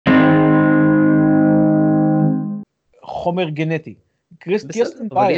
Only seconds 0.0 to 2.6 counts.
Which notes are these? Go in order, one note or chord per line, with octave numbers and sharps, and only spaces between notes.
D#3 G#3 C4